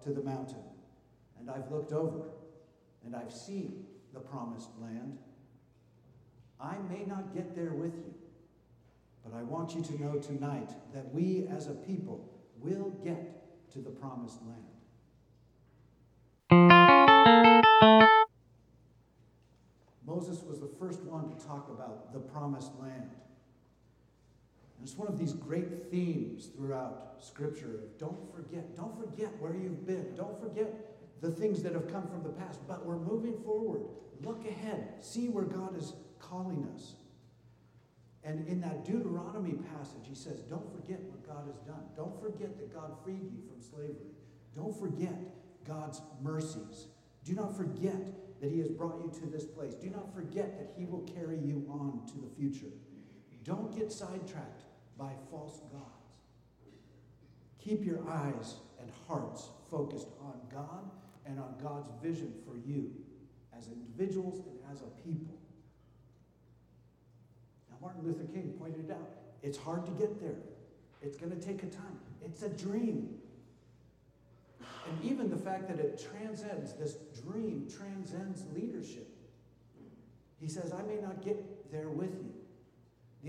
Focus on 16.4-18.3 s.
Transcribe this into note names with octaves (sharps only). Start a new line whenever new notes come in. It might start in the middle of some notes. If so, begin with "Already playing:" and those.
F3
F4
C#4
A4
A#3
A4
A4
A3
A4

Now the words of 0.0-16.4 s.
to the mountain. And I've looked over, and I've seen the promised land. I may not get there with you, but I want you to know tonight that we as a people will get to the promised land.